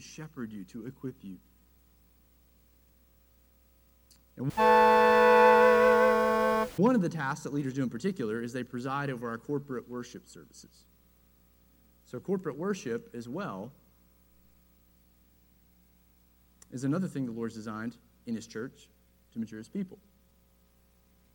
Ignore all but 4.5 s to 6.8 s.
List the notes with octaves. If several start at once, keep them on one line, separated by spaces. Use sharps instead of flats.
A3 B4 A5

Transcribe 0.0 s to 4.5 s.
shepherd you, to equip you. And